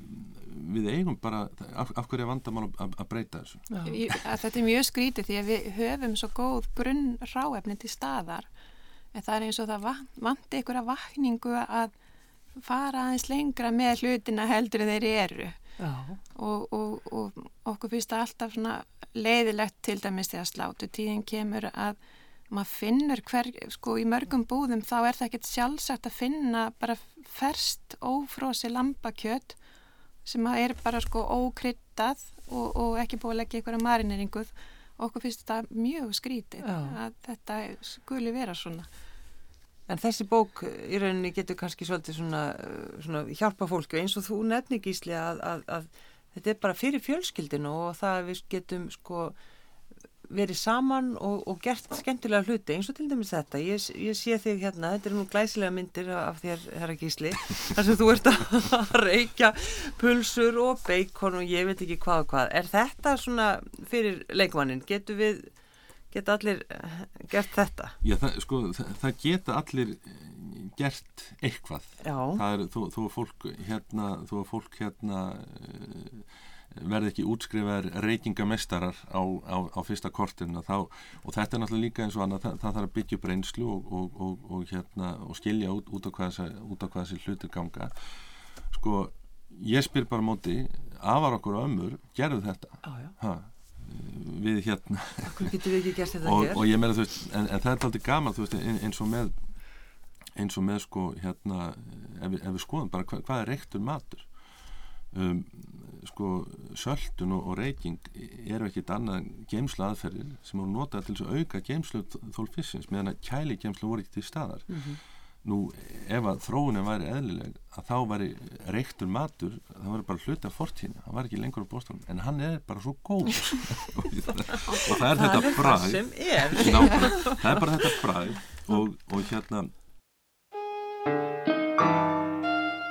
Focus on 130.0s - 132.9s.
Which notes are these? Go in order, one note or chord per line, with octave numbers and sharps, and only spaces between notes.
G#4
D3
D#4 D#5
G2 E3 A5 D6
F5